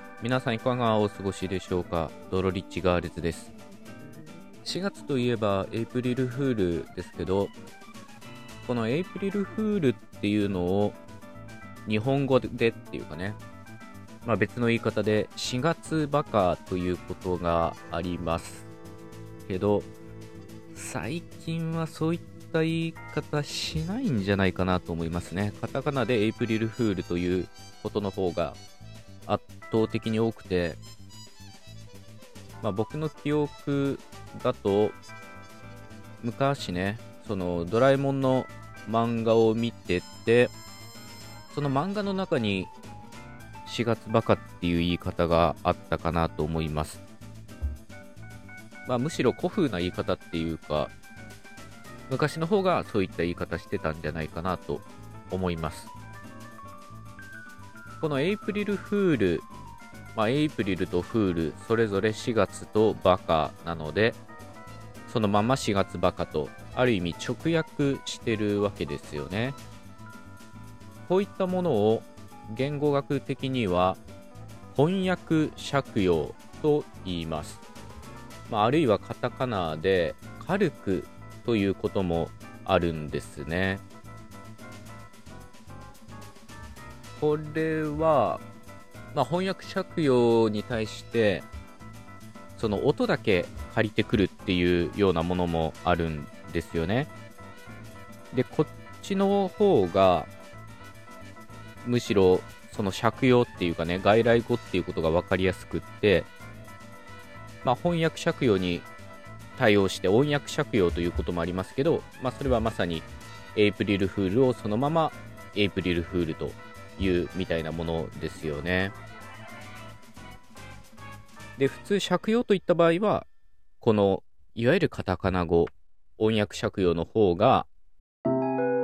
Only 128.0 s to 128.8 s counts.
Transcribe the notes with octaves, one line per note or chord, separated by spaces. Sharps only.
C3 E5
G#5
B4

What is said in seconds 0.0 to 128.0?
皆さんいかがお過ごしでしょうか？ドロリッチガールズです。4月といえばエイプリルフールですけど このエイプリルフールっていうのを日本語でっていうかね まあ別の言い方で4月バカということがあります けど最近はそういった言い方しないんじゃないかなと思いますね。カタカナでエイプリルフールということの方が圧倒的に多くて、まあ、僕の記憶だと、昔ね、そのドラえもんの漫画を見てて、その漫画の中に 4月バカっていう言い方があったかなと思います。まあ、むしろ古風な言い方っていうか、昔の方がそういった言い方してたんじゃないかなと思います。このエイプリルフール、まあ、エイプリルとフール、それぞれ4月とバカなので、そのまま4月バカと、ある意味直訳してるわけですよね。こういったものを言語学的には翻訳借用と言います。まあ、あるいはカタカナでカルクということもあるんですね。これは、まあ、翻訳借用に対して、その音だけ借りてくるっていうようなものもあるんですよね。で、こっちの方が、むしろその借用っていうかね、外来語っていうことが分かりやすくって、まあ、翻訳借用に対応して音訳借用ということもありますけど、まあ、それはまさにエイプリルフールをそのままエイプリルフールというみたいなものですよね。で、普通借用といった場合は、このいわゆるカタカナ語、音訳借用の方が